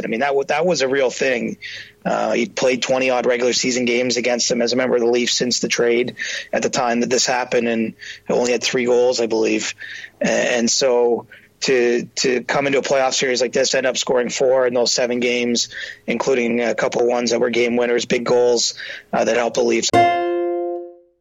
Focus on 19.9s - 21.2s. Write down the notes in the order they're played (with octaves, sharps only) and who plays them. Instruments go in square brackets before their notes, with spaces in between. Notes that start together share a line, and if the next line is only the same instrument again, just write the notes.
[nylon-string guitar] F4 C5